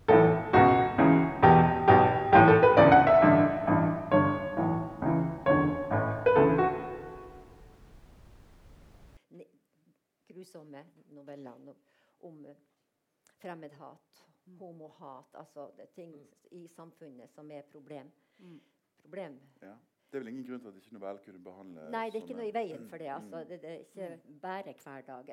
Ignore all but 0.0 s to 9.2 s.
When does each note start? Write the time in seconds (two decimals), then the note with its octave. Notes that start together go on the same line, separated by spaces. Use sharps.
0.08 B1 A2 E3 A4
0.53 C#2 B2 F#4
0.98 C#2 C#3 E3
1.42 E1 E2 B2 G4
1.88 B1 B2 G4
2.32 B1 A2 E3 G4
2.48 A4
2.63 B4
2.77 E1 D2 C#3 E3 D5
2.92 F#5
3.07 E5
3.22 A1 G2 D3
3.67 A1 G2 E3
4.12 G1 G2 D3 C#5
4.57 B1 A2 E3
5.02 C#2 C#3 E3
5.46 F#1 E2 D3 C#5
5.91 A1 A2 E3
6.26 B4
6.36 D2 C#3 E3 A4
6.58 F#4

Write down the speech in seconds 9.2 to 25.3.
ne- grusomme novellene om, om fremmedhat, fremmedhat, homohat, altså det ting i samfunnet som er problem. problem. Ja. Det er vel ingen grunn til at ikke novellen kunne behandle Nei, det er ikke sånne- noe i veien for det. Altså. Det, det er ikke bare hverdag.